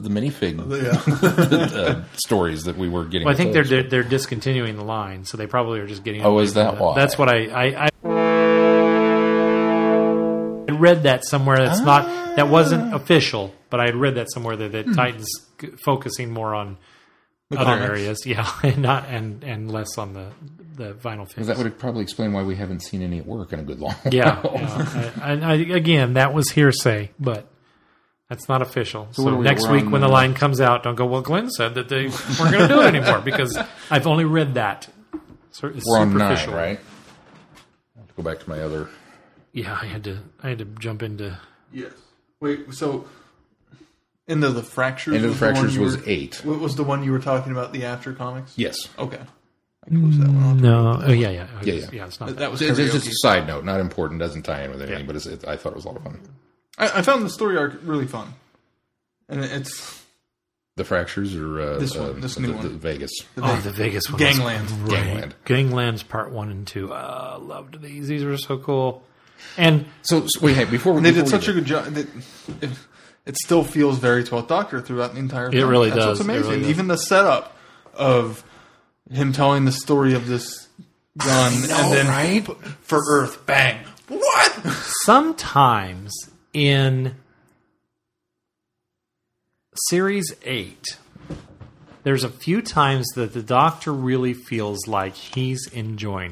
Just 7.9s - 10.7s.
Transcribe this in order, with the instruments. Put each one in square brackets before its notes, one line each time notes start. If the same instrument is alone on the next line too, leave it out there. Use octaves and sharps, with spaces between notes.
[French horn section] E3 A3